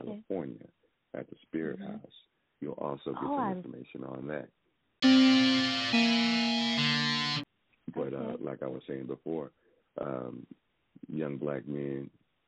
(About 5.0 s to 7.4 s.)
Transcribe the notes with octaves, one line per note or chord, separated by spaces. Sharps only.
C4 F4 D5
A#3 E5 G#5
D3